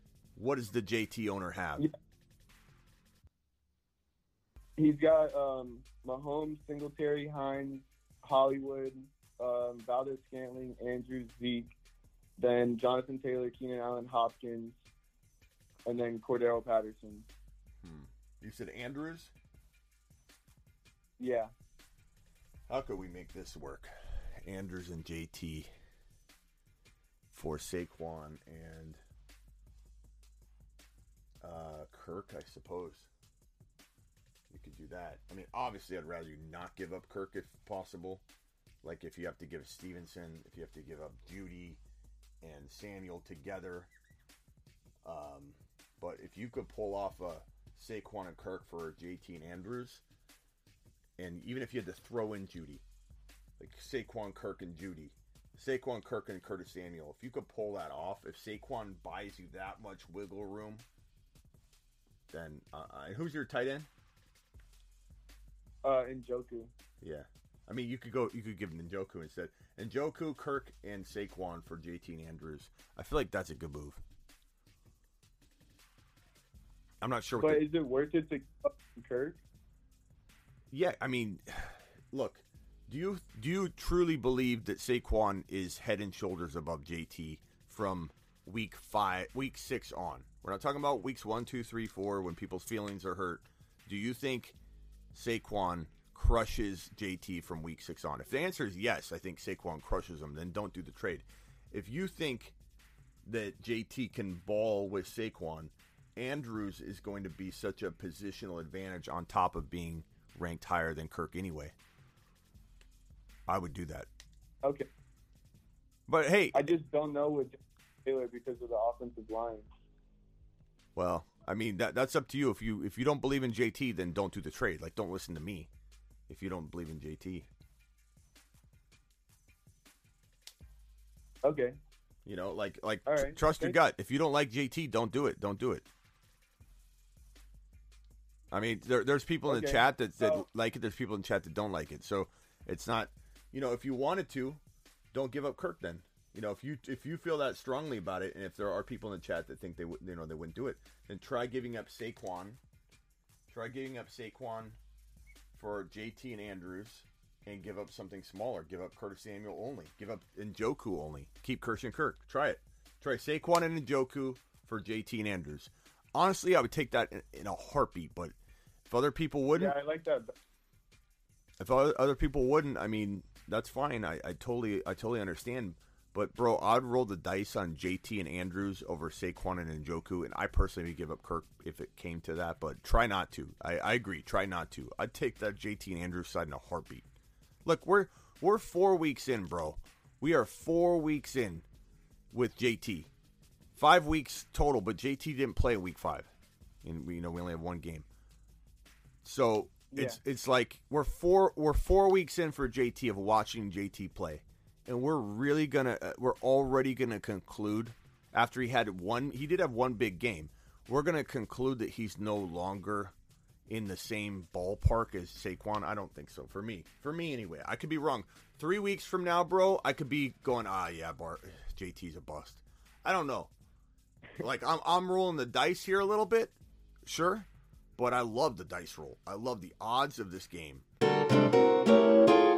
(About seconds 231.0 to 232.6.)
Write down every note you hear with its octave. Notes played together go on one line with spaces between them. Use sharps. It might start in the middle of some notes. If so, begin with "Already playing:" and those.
D3 G3 F#4 A4 A#4
C3 G3 G#3 D4 A4
C4 F#4 A#4
A3 C#4 E4 G4 A#4 C#5
F4 G#4 A4 G5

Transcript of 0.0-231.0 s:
What does the JT owner have? Yeah. He's got um, Mahomes, Singletary, Hines, Hollywood, um, Valdez Scantling, Andrews, Zeke, then Jonathan Taylor, Keenan Allen, Hopkins, and then Cordarrelle Patterson. You said Andrews. Yeah. How could we make this work? Andrews and JT for Saquon and uh, Kirk, I suppose. You could do that. I mean, obviously, I'd rather you not give up Kirk if possible. Like if you have to give Stevenson, if you have to give up Jeudy and Samuel together. Um, but if you could pull off a Saquon and Kirk for JT and Andrews, and even if you had to throw in Jeudy, like Saquon, Kirk, and Jeudy, Saquon, Kirk, and Curtis Samuel, if you could pull that off, if Saquon buys you that much wiggle room, then uh, uh, who's your tight end? Uh, Njoku. Yeah, I mean you could go, you could give him Njoku instead, Njoku, Kirk, and Saquon for JT and Andrews. I feel like that's a good move. I'm not sure. What But the, is it worth it to Kirk? Yeah, I mean, look, do you do you truly believe that Saquon is head and shoulders above JT from week five, week six on? We're not talking about weeks one, two, three, four when people's feelings are hurt. Do you think Saquon crushes JT from week six on? If the answer is yes, I think Saquon crushes him. Then don't do the trade. If you think that JT can ball with Saquon, Andrews is going to be such a positional advantage on top of being ranked higher than Kirk anyway. I would do that. Okay. But hey, I just don't know with Taylor because of the offensive line. well, I mean that that's up to you. If you if you don't believe in JT, then don't do the trade. Like don't listen to me if you don't believe in JT. Okay. You know, like like All tr- right. trust your gut. If you don't like JT, don't do it. Don't do it. I mean, there, there's people in the chat that, that So- like it. There's people in the chat that don't like it. So it's not, you know, if you wanted to, don't give up Kirk. Then you know, if you if you feel that strongly about it, and if there are people in the chat that think they would, you know, they wouldn't do it, then try giving up Saquon. Try giving up Saquon for JT and Andrews, and give up something smaller. Give up Curtis Samuel only. Give up Njoku only. Keep Christian Kirk. Try it. Try Saquon and Njoku for JT and Andrews. Honestly, I would take that in, in a heartbeat. But if other people wouldn't, Yeah, I like that. if other, people wouldn't, I mean, that's fine. I, I totally, I totally understand. But bro, I'd roll the dice on JT and Andrews over Saquon and Njoku, and I personally would give up Kirk if it came to that. But try not to. I, I agree. Try not to. I'd take that JT and Andrews side in a heartbeat. Look, we're we're four weeks in, bro. We are four weeks in with JT. Five weeks total, but JT didn't play in week five, and we you know we only have one game. So it's it's like we're four we're four weeks in for JT of watching JT play, and we're really gonna uh, we're already gonna conclude after he had one he did have one big game. We're gonna conclude that he's no longer in the same ballpark as Saquon. I don't think so. For me, for me anyway, I could be wrong. Three weeks from now, bro, I could be going ah yeah, Bart JT's a bust. I don't know. Like I'm I'm rolling the dice here a little bit, sure, but I love the dice roll. I love the odds of this game.